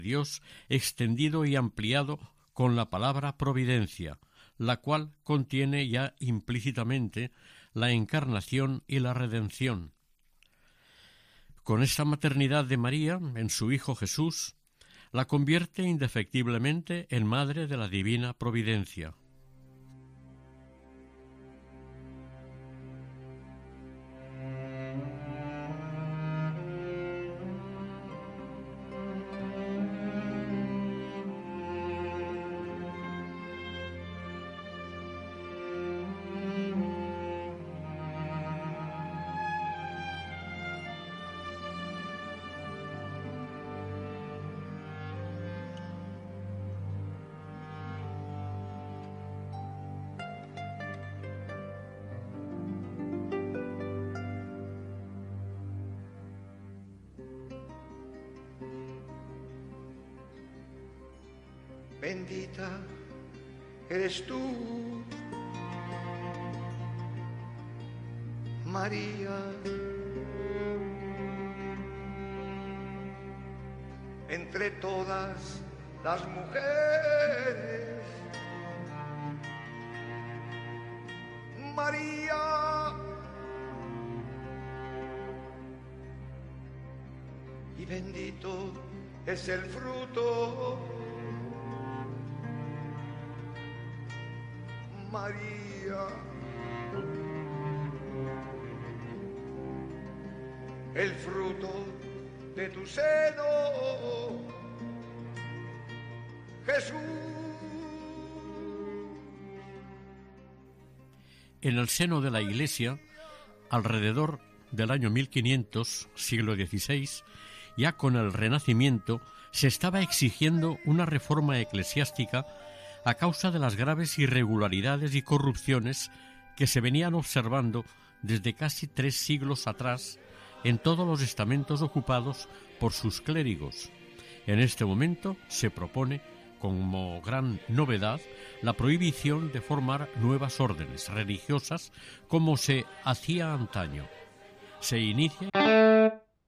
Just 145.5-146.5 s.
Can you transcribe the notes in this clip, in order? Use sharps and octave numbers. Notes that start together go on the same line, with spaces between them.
G3
D4
A3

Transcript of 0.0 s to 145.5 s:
Dios extendido y ampliado con la palabra providencia, la cual contiene ya implícitamente la encarnación y la redención. Con esta maternidad de María en su Hijo Jesús, la convierte indefectiblemente en Madre de la Divina Providencia. Bendita eres tú, María. Entre todas las mujeres, María. Y bendito es el fruto María. El fruto de tu seno, Jesús. En el seno de la Iglesia, alrededor del año 1500, siglo XVI, ya con el Renacimiento, se estaba exigiendo una reforma eclesiástica a causa de las graves irregularidades y corrupciones que se venían observando desde casi tres siglos atrás en todos los estamentos ocupados por sus clérigos. En este momento se propone como gran novedad la prohibición de formar nuevas órdenes religiosas como se hacía antaño. Se inicia